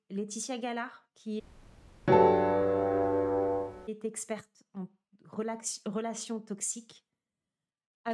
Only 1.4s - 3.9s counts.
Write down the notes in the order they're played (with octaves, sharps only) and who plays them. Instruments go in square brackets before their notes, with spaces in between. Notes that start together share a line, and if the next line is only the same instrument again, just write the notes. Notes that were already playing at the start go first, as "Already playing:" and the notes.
[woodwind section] G2 [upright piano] F#3 A4